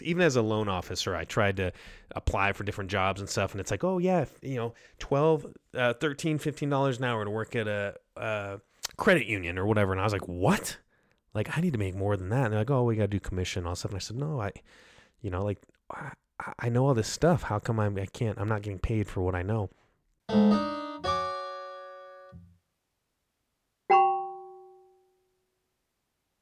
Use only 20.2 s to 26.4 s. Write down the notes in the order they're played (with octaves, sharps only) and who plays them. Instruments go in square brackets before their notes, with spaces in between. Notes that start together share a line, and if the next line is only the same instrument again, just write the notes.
[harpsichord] G#2 A3
D4 D#4
F#4 C#5 G#5 D6
[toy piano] F#4 G5 A#5 B5 C#6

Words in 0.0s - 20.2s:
Even as a loan officer, I tried to apply for different jobs and stuff. And it's like, oh, yeah, you know, 12, uh, 13, $15 an hour to work at a, a credit union or whatever. And I was like, what? Like, I need to make more than that. And they're like, oh, we got to do commission all stuff. And I said, no, I, you know, like, I, I know all this stuff. How come I'm, I can't, I'm not getting paid for what I know?